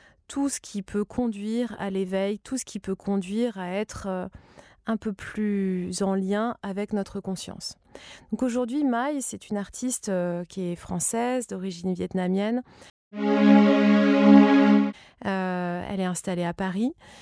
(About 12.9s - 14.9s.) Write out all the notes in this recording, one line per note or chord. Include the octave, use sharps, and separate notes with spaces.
G#3 C#4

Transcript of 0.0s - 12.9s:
tout ce qui peut conduire à l'éveil, tout ce qui peut conduire à être euh, un peu plus en lien avec notre conscience. Donc aujourd'hui, Mai, c'est une artiste euh, qui est française, d'origine vietnamienne.